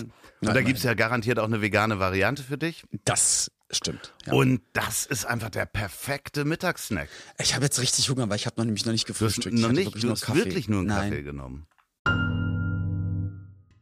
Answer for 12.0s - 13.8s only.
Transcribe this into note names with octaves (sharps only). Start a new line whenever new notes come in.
E1 E2 G2 F6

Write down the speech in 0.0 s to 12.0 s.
Und da Nein, gibt's ja garantiert auch eine vegane Variante für dich. Das stimmt. Ja. Und das ist einfach der perfekte Mittagssnack. Ich habe jetzt richtig Hunger, weil ich habe noch nämlich noch nicht Du hast gefrühstückt. Noch nicht, wirklich du nur hast Kaffee. wirklich nur einen Nein. Kaffee genommen.